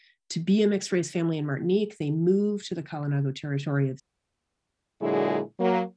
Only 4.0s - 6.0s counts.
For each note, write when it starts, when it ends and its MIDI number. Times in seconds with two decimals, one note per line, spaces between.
5.01 5.40 46
5.01 5.40 50
5.01 5.40 54
5.01 5.40 56
5.01 5.40 64
5.01 5.40 68
5.59 5.81 54
5.59 5.81 58